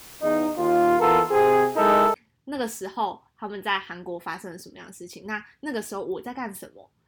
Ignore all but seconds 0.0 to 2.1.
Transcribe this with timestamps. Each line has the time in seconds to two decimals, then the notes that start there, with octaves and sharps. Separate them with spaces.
0.21 E2 D#4
0.58 D#2 F4
0.99 E3 B3 F4 A4 A#4
1.31 C3 C4 G#4
1.76 G#3 D#4 E4 A4 A#4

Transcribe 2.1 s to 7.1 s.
那个时候他们在韩国发生了什么样的事情，那那个时候我在干什么？